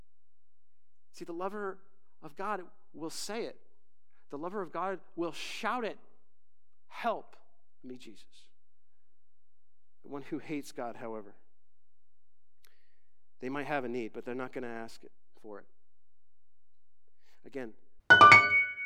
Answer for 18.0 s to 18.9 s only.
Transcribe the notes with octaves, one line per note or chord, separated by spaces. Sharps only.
F#6
D6
C#7